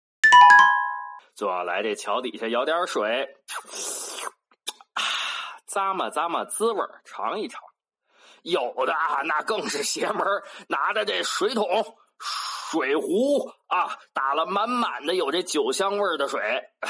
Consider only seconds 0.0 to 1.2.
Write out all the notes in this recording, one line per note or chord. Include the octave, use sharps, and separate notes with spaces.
A6
B5
G#5
G#6
C6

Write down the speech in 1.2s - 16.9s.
就要来这桥底下舀点水，啊，咂摸咂摸滋味尝一尝。有的啊，那更是邪门拿着这水桶、水壶啊，打了满满的有这酒香味的水，